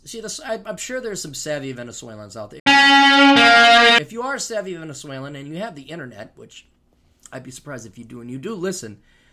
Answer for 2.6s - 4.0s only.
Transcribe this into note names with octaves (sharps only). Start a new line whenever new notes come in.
C#4
A#3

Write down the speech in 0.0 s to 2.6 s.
See, this, I, I'm sure there's some savvy Venezuelans out there.